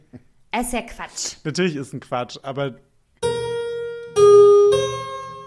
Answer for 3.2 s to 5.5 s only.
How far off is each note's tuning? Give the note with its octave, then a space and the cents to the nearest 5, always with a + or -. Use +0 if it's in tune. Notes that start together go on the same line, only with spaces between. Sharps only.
A#4 +15
G#4 -30
C5 +45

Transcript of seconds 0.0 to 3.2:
es ist ja Quatsch. natürlich ist ein Quatsch, aber